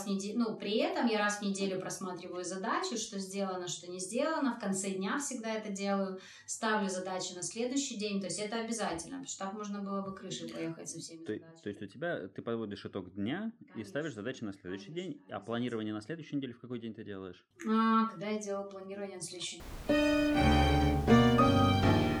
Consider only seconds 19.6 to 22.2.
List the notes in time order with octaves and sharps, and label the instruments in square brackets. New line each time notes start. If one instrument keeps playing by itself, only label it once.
[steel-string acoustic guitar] D4 [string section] D#5
[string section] D2 C#3 G5
[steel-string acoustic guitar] B2 A#3 [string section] D5
[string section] G1 G5 [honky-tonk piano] C#4 D#6
[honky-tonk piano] A#1 D#2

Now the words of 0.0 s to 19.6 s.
в неделю, ну, при этом я раз в неделю просматриваю задачи, что сделано, что не сделано, в конце дня всегда это делаю, ставлю задачи на следующий день, то есть это обязательно, потому что так можно было бы крышей поехать со всеми то, задачами. То есть у тебя, ты подводишь итог дня Конечно. и ставишь задачи на следующий Конечно. день, а планирование на следующей неделе в какой день ты делаешь? А, когда я делаю планирование на следующий